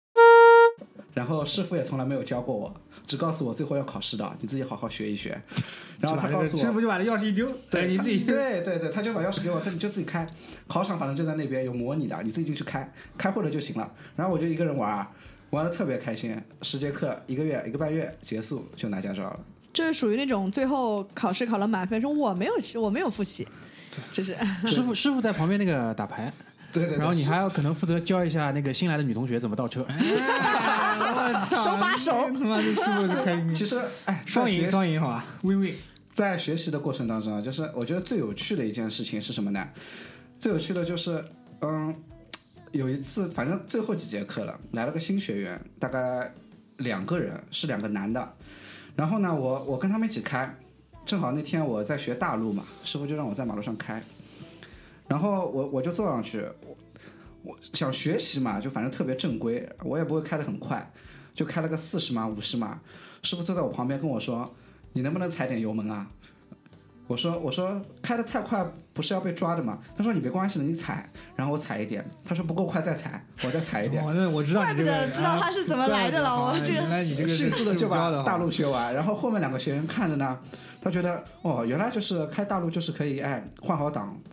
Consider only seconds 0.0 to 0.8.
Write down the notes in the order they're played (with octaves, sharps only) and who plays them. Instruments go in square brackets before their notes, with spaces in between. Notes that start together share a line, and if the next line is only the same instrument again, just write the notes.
[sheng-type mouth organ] A#4